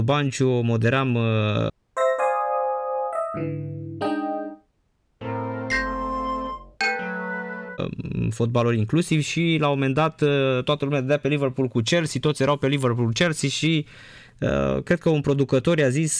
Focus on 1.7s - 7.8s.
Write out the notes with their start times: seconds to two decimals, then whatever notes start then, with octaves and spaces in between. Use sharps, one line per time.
1.97 C5 E5 A#6
2.18 C5 D5 F5 G#5 D#6
3.13 D#5 E5
3.34 G#2 D3 E3
4.01 G#3 D4 D#4 D#5 G5
5.21 A2 A3 C4 A#4
5.70 F#1 C6 G6 A#6 C7
6.81 A3 A4 B4 G5 G6 D#7
6.99 F#3 A3